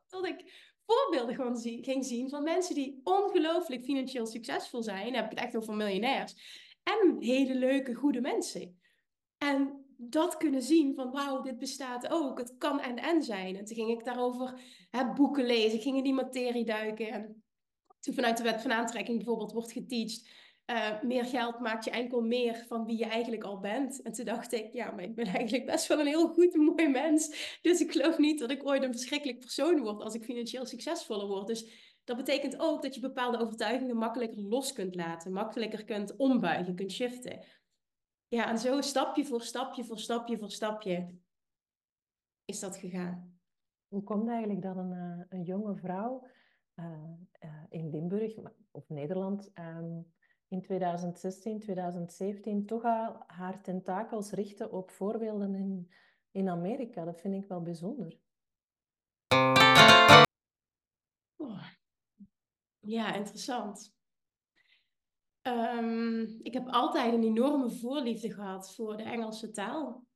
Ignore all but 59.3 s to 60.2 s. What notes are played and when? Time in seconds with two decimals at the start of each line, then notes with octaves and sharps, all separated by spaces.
59.31 C3
59.56 G4 A4
59.75 A3 F4 F#4 C#5
59.88 F4 C5
60.08 D3 A3 A#3 B4 F#5